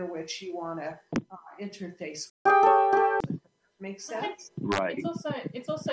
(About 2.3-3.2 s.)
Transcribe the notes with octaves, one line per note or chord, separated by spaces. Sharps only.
G4 G#4 G5
A4 C#5
G4 A4